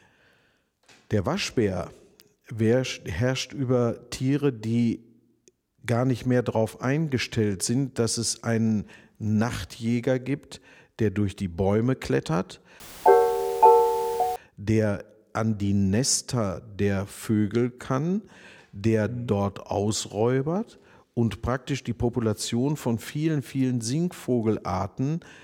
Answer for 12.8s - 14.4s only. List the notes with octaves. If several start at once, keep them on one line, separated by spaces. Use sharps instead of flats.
G4 A#4 C#5 F#5 A5
G4 A#4 C#5 F#5 A5
F#5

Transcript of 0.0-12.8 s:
Der Waschbär herrscht über Tiere, die gar nicht mehr darauf eingestellt sind, dass es einen Nachtjäger gibt, der durch die Bäume klettert,